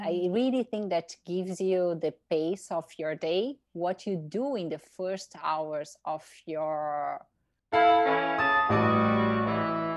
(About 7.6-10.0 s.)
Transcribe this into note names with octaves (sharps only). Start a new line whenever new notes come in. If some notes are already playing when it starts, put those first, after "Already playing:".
E4 A4 F5
E3 C#4
C#3 A5 D#6
A1 G3 F#4 D6 D#6
E3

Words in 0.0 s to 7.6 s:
i really think that gives you the pace of your day what you do in the first hours of your